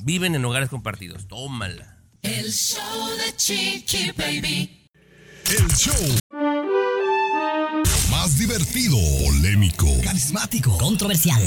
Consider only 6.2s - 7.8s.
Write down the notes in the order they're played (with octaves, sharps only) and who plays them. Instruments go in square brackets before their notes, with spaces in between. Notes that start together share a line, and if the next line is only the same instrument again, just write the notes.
[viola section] D4
G4 B4
A5
D#4